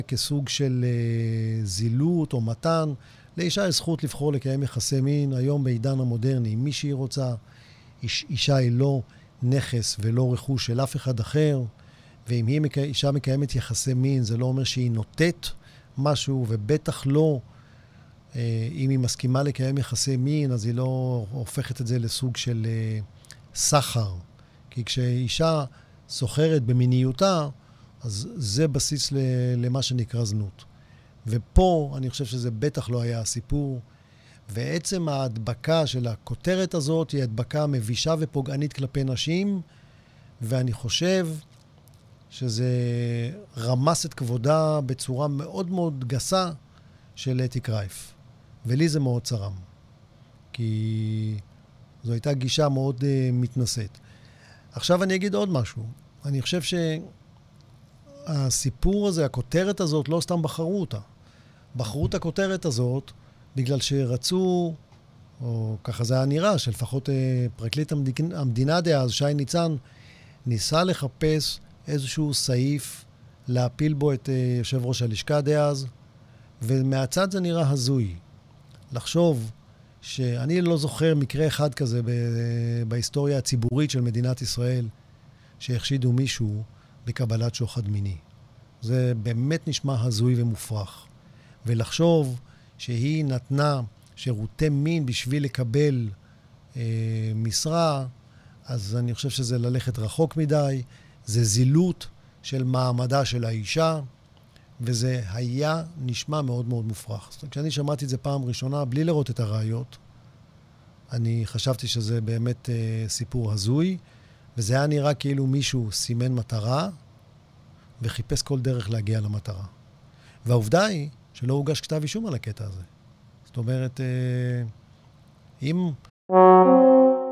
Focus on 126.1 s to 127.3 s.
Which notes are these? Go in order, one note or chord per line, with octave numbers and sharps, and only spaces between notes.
F#3
C4